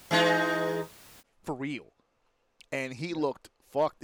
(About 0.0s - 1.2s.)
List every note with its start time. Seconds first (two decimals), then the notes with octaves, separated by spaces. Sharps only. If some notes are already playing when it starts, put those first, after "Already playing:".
0.11 E3 G#3 D#4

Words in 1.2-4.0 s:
for real. And he looked fucked.